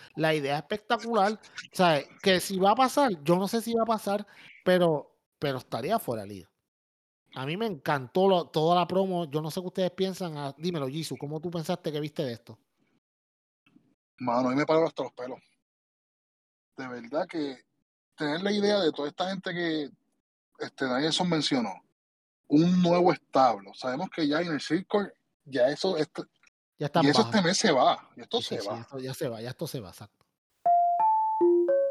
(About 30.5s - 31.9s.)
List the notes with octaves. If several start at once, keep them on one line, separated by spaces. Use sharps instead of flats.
F5
A5
F4
C#5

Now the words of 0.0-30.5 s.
La idea es espectacular. O sea, que si va a pasar, yo no sé si va a pasar, pero, pero estaría fuera de liga. A mí me encantó toda la promo. Yo no sé qué ustedes piensan. Ah, dímelo, Jisoo, ¿cómo tú pensaste que viste de esto? Mano, a mí me pararon hasta los pelos. De verdad que tener la idea de toda esta gente que este, Danielson mencionó, un nuevo establo. Sabemos que ya en el Circle, ya eso, este- Ya está y eso este mes se va. Y esto Sí, se sí, va. esto ya se va, ya esto se va, exacto.